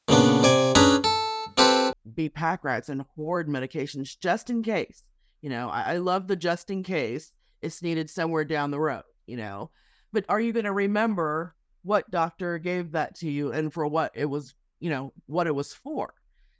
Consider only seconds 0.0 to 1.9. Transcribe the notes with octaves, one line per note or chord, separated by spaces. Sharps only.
A#2 C#3 B3 D4
C3 D5 G#5
C#4 D4 G#4 B4 A#5 B5
A4
C4 F4 G4 A4 B4 C5